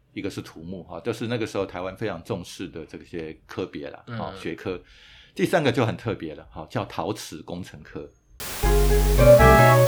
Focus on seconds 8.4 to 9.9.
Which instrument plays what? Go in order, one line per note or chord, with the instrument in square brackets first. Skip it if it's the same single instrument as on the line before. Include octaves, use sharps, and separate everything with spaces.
[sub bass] G1 [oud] F4 G#4
[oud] G#4
[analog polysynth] B2 G#3 [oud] C#4 C5 D5
[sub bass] C2 [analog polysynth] C3 A3 [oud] F#3 G4 [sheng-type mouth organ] E5 G#5
[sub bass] B2 [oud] D#4 [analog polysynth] C#5